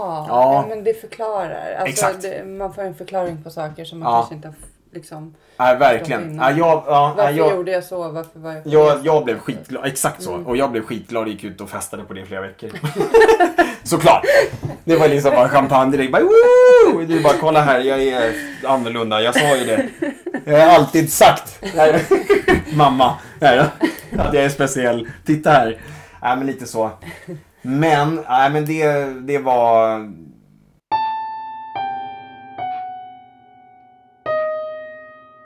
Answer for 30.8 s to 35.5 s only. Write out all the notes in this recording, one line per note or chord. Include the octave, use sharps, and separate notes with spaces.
A5
G5
F#5
D#5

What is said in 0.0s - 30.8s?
Ja. ja. men det förklarar. Alltså, Exakt. Det, man får en förklaring på saker som man Ja. kanske inte har liksom, Nej, verkligen. Ja, jag, ja, varför jag, gjorde jag så, varför var jag jag, jag blev skitglad, exakt så. Mm. Och jag blev skitglad och gick ut och festade på det i flera veckor. Såklart! Det var liksom bara champagne direkt. Bara, Woo! Du bara, kolla här, jag är annorlunda. Jag sa ju det. Jag har alltid sagt, mamma, att jag är speciell. Titta här. Nej, men lite så. Men, nej, men det, det var...